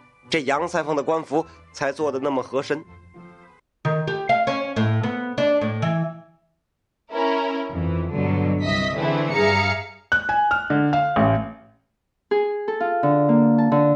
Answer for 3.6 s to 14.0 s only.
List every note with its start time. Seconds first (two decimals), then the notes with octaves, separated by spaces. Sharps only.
3.85 D#3
4.07 G4
4.29 F5
4.47 C#4
4.76 A2
5.03 B3
5.38 D4
5.61 A2
5.82 E3
7.12 C#4 E4 A#4
7.69 F2 E3
8.12 G2 B2 D3 F#3
8.62 C2 D#5 E5 B6
8.95 D3 E3 A3 C4 E4 G#4
9.31 G2 G#4 E5 F5 A#5 C#7
10.12 F#6
10.29 G#5
10.51 F6
10.70 D3
10.93 F5
11.16 A1
12.31 G#4
12.68 A4
12.80 F4
13.03 D3
13.29 A#3
13.58 A5
13.72 D3